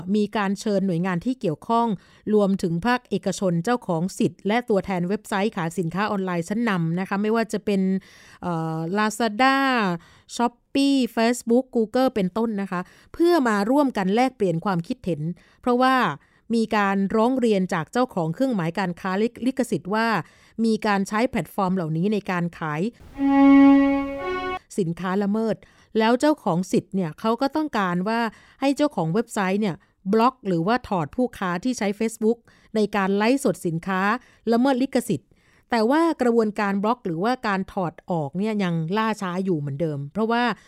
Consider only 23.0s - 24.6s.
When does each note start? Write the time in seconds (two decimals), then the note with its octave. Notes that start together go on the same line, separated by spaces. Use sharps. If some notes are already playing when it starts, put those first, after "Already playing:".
23.17 C#4
24.21 F#4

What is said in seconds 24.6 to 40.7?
สินค้าละเมิดแล้วเจ้าของสิทธิ์เนี่ยเขาก็ต้องการว่าให้เจ้าของเว็บไซต์เนี่ย บล็อก หรือว่าถอดผู้ค้าที่ใช้ Facebook ในการไลฟ์สดสินค้าละเมิดลิขสิทธิ์แต่ว่ากระบวนการบล็อกหรือว่าการถอดออกเนี่ยยังล่าช้าอยู่เหมือนเดิม เพราะว่า